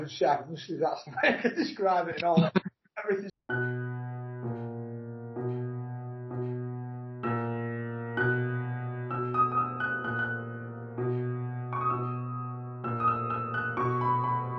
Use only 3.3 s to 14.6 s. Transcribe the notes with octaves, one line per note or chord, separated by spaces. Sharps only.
B2 F#6
A#2
B2
B2
A#2 E6
B2 F#6
B2 E6
D#6
D#6
E6
F#6
A#2 F#6
F#6
B2
C#6
D#6
B2 E6
A#2 E6
D#6
E6
E6
F#6
B2 C#6
B5
B5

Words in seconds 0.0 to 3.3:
and sevens, so that's the way I can describe it and all everything